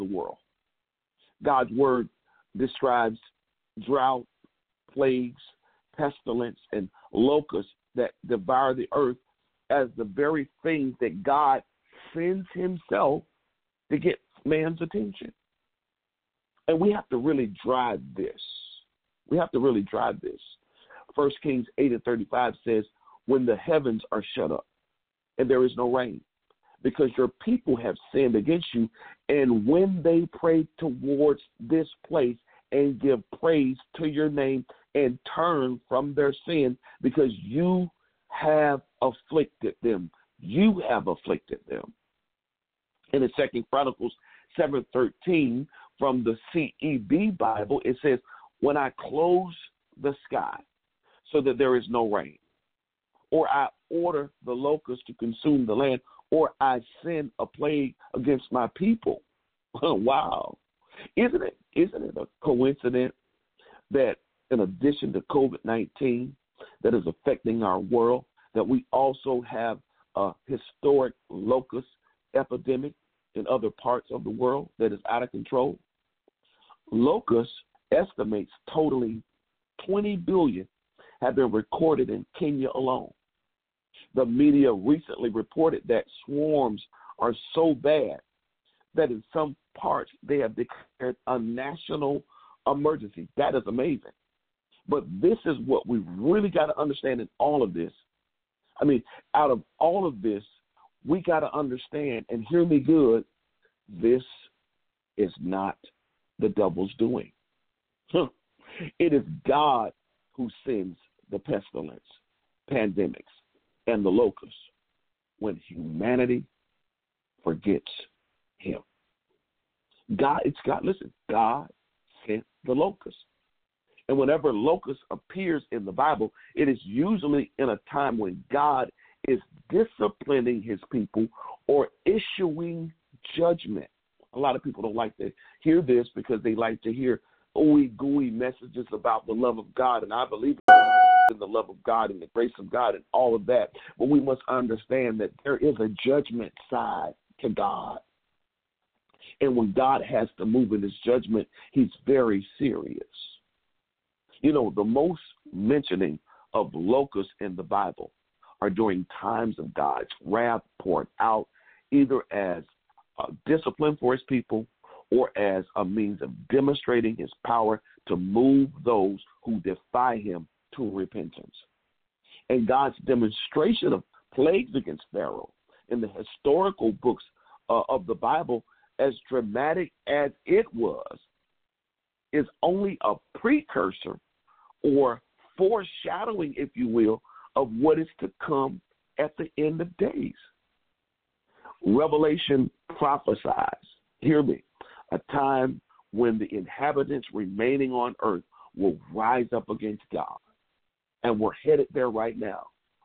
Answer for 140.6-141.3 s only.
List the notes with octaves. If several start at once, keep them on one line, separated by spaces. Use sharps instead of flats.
F#5